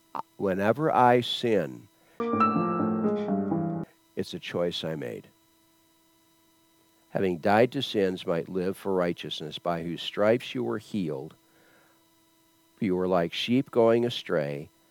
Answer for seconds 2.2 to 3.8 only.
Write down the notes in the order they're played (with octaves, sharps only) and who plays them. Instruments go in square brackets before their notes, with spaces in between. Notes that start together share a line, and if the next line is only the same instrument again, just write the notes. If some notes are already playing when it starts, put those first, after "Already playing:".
Already playing: [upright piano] A#3 D6
A2
E6
F3
A2
G#3
G2
E3